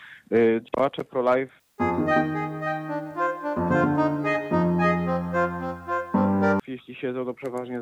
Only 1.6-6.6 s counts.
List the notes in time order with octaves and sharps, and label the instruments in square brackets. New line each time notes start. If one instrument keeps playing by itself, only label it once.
[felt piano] F2 F3 [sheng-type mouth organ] G#4
[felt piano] D#3
[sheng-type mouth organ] D#5 G5
[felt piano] D#3
[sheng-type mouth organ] G#4
D#5 G5
D4
F4 C5
D4
[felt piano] F2 F3
[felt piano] D3 [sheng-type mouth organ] F4 C5
[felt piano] D3
[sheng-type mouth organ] D#4
G#4 D#5 G#5
[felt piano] F2 F3 [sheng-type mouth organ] D#4
[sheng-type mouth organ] G#4 D#5 G#5
C4
F4 C5
C4
F4 C5
[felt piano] G2 G3 [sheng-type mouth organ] C4
[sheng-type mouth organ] G4 A#4 D5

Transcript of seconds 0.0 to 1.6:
y, działacze pro-life,